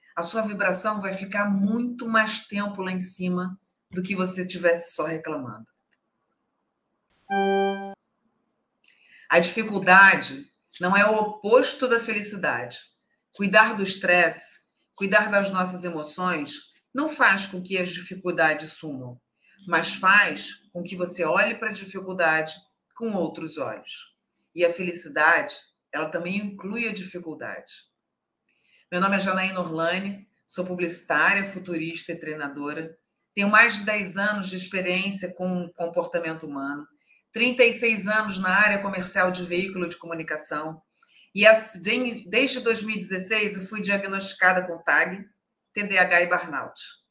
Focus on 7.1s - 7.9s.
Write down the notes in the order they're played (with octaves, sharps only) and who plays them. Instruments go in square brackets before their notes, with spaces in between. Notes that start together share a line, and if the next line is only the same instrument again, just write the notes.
[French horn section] G3 [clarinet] G5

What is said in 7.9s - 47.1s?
A dificuldade não é o oposto da felicidade. Cuidar do estresse, cuidar das nossas emoções, não faz com que as dificuldades sumam, mas faz com que você olhe para a dificuldade com outros olhos. E a felicidade, ela também inclui a dificuldade. Meu nome é Janaína Orlani, sou publicitária, futurista e treinadora. Tenho mais de 10 anos de experiência com comportamento humano 36 anos na área comercial de veículo de comunicação. E desde 2016 eu fui diagnosticada com TAG, TDAH e burnout.